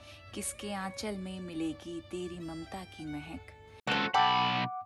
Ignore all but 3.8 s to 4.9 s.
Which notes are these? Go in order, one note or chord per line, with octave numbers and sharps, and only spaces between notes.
C#2 F3 F#4 A4
B1 G4 A4 F#5 B5 D6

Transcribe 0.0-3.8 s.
किसके आंचल में मिलेगी तेरी ममता की महक?